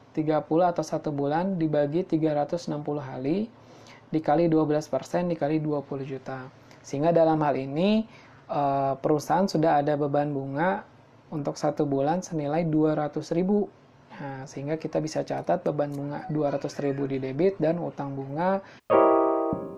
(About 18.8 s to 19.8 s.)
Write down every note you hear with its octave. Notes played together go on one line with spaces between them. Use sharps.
E4 G4 A#4 C5 C#5 D#5